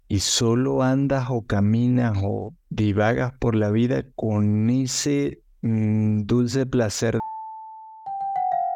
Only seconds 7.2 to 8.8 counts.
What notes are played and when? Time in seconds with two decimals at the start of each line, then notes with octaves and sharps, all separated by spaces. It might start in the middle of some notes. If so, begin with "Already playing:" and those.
Already playing: A5
8.06 G5
8.21 G5
8.36 F#5
8.52 F5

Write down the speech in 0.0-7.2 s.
Y solo andas o caminas o divagas por la vida con ese mm, dulce placer